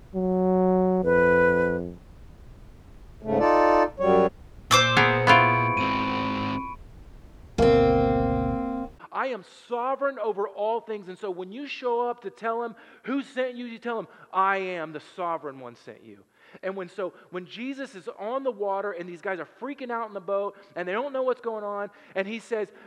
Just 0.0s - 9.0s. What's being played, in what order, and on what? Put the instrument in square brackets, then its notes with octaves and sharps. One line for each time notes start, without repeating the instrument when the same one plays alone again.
[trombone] F#3
[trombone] F2 [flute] B4
[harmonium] G#2 C#3 A3
D#4 F4 A4 D5
F#2 F#3 G3 C#5
[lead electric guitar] A#2 [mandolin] C5 D6 E6
[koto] B3 G#4 A#4 [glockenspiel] C#7
[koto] B3 E4 F4 [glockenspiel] B5 C#6 D7
[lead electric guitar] G#2 C4 [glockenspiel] D#7
[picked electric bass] G#1 D2 B2 [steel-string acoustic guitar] A#3 C4